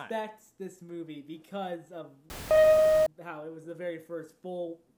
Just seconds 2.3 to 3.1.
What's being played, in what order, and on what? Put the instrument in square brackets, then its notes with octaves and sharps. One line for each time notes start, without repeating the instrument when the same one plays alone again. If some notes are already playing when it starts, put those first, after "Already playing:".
[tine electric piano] D#5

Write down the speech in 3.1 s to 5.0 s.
how it was the very first full